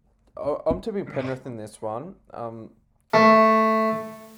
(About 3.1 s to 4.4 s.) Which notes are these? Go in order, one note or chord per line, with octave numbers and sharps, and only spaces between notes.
A3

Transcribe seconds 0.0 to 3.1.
I'm tipping Penrith in this one. Um,